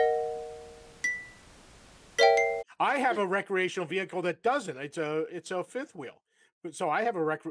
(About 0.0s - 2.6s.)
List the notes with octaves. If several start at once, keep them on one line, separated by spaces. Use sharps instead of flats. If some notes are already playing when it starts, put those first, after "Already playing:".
Already playing: A#4 D#5 F#5 A#6
B6
A#4 C#5 E5 G5 B6
C7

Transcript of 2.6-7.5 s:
I have a recreational vehicle that doesn't. It's a it's a fifth wheel. But so I have a rec.